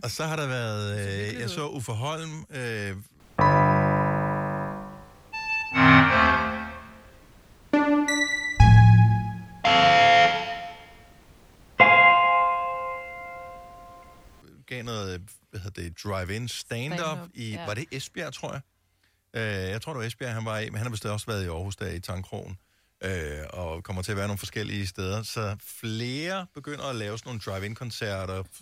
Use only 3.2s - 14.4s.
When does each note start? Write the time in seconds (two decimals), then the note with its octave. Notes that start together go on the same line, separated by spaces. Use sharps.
3.38 G1 B5
5.33 A5
5.74 F#2 A#2 D#3 C4 F#5
6.10 D#2 A3 C5
7.73 D4
8.08 B6
8.60 A2 F3 G#5
9.65 A4 F5
11.80 C5 F5 G#5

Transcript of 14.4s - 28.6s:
gav noget, hvad hedder det, drive-in stand-up Stand-up, i, ja. var det Esbjerg, tror jeg? Øh, jeg tror, det var Esbjerg, han var i, men han har bestemt også været i Aarhus, der i Tankrogen, øh, og kommer til at være nogle forskellige steder. Så flere begynder at lave sådan nogle drive-in-koncerter,